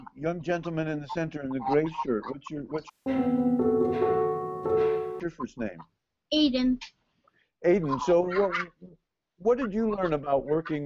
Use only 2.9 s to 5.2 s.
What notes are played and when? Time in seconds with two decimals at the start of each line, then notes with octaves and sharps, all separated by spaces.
3.06 C4
3.16 B3
3.37 B3
3.59 F#4 A4
3.81 F#4 A4
4.02 F#4 A4
4.65 F#4 A4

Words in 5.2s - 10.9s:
your first name? Aiden. Aiden. So what what did you learn about working